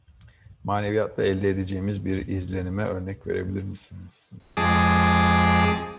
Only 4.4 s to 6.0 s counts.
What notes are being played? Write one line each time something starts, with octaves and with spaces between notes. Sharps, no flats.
F2 G#3 G#4 A5 D6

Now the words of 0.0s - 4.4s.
Maneviyatta elde edeceğimiz bir izlenime örnek verebilir misiniz?